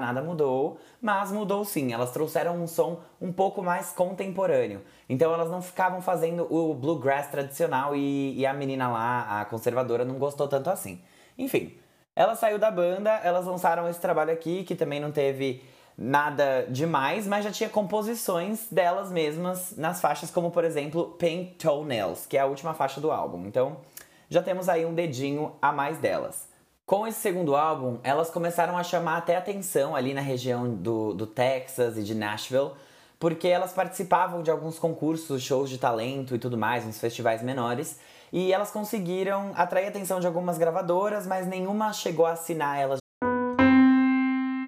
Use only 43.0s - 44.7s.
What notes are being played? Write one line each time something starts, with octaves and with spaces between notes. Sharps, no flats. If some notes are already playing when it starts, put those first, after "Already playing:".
B3
C4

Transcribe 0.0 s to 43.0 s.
Nada mudou, mas mudou sim. Elas trouxeram um som um pouco mais contemporâneo. Então elas não ficavam fazendo o bluegrass tradicional e, e a menina lá, a conservadora, não gostou tanto assim. Enfim, ela saiu da banda, elas lançaram esse trabalho aqui que também não teve nada demais, mas já tinha composições delas mesmas nas faixas, como por exemplo Pink Toenails, que é a última faixa do álbum. Então já temos aí um dedinho a mais delas. Com esse segundo álbum, elas começaram a chamar até atenção ali na região do, do Texas e de Nashville, porque elas participavam de alguns concursos, shows de talento e tudo mais, uns festivais menores, e elas conseguiram atrair a atenção de algumas gravadoras, mas nenhuma chegou a assinar elas